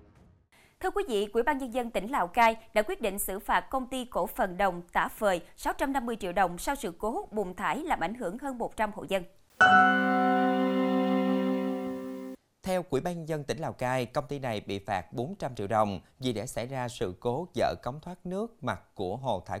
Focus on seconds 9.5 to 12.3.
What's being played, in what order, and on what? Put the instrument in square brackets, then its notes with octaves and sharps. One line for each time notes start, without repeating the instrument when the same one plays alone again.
[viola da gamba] G3 C4 [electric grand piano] F#5 E6 F#6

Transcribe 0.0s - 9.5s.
Thưa quý vị, Ủy ban nhân dân tỉnh Lào Cai đã quyết định xử phạt công ty cổ phần đồng Tả Phời 650 triệu đồng sau sự cố bùng thải làm ảnh hưởng hơn 100 hộ dân.